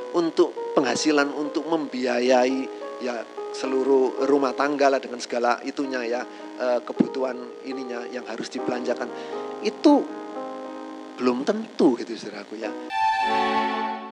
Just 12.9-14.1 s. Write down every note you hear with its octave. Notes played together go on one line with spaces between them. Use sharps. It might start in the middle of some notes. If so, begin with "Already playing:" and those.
Already playing: G5 A5
A3 C#4 F#4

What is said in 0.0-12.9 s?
Untuk penghasilan untuk membiayai ya seluruh rumah tangga lah dengan segala itunya ya eh, kebutuhan ininya yang harus dibelanjakan. Itu belum tentu gitu saudaraku ya.